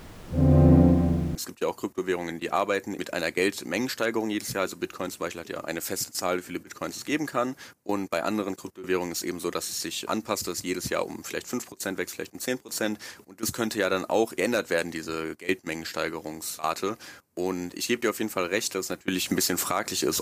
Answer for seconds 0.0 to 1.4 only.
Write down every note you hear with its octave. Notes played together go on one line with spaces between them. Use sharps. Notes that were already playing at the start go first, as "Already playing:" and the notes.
E2 D3 F3 C4